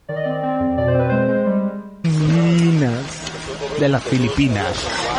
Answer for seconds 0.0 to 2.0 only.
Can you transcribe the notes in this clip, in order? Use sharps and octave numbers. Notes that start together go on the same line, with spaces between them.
D#3 D5
D#5
C4 D5
C4
F2
B2 D5
C5
C4 B4
G#3 C5
G#3
G3